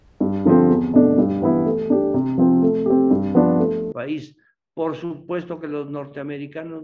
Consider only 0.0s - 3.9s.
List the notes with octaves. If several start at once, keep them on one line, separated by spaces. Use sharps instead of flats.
G2
D3 F3 C4
E2
B2 A3 D4
G2
E3 B3 E4
A3
D4 G4
C3
F3 C4
A3
C4 G4
G2
F3 B3 D4
A3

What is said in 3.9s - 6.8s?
país por supuesto que los norteamericanos